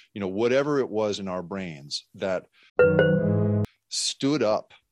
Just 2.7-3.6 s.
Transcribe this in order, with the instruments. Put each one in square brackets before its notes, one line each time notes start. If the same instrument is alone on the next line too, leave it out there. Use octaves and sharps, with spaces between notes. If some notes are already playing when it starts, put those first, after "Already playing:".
[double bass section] F#2 D#3 F#3 [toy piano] B4
[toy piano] C5
[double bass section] G#2 E3 G#3